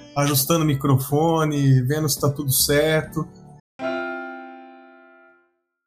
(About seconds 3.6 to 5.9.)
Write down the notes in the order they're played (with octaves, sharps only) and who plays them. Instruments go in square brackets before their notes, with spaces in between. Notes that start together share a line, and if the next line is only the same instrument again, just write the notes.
[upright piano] C4 E4 F4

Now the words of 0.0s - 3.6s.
ajustando o microfone, vendo se está tudo certo,